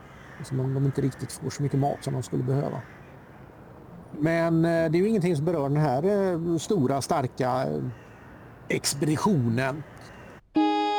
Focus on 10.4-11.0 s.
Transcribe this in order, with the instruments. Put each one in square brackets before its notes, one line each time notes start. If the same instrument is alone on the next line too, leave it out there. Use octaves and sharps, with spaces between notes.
[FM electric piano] D#4 [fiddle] G#4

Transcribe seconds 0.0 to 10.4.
Som om de inte riktigt får så mycket mat som de skulle behöva. Men eh, det är ju ingenting som berör den här eh, stora starka eh, expeditionen.